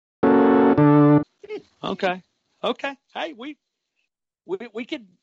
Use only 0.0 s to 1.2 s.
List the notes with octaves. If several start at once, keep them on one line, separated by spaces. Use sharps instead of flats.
A#3 C#4 F#4 A4
D3 D4 A4